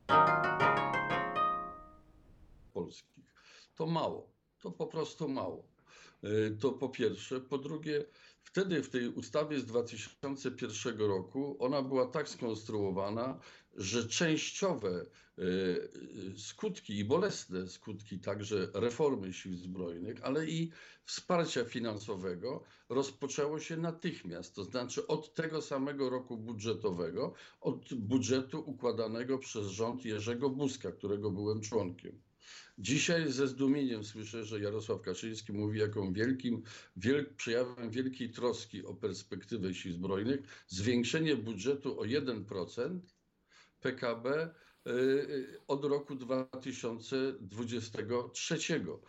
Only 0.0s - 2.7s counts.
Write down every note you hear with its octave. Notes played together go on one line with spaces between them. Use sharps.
D#3 F#3 A#3 C#4 D#4
F4
F#4
C#3 F3 G#3 C4 A#4
C#5
C5
F3 C4 C#5
D#5